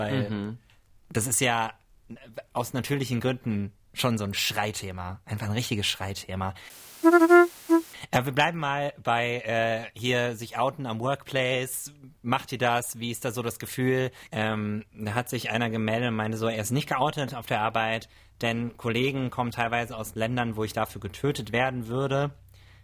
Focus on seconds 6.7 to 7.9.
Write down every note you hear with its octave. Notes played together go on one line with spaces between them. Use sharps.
E4
F4
E4
F4
E4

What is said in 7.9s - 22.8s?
Äh, wir bleiben mal bei äh, hier sich outen am Workplace. Macht ihr das? Wie ist da so das Gefühl? Ähm, da hat sich einer gemeldet und meinte so, er ist nicht geoutet auf der Arbeit, denn Kollegen kommen teilweise aus Ländern, wo ich dafür getötet werden würde.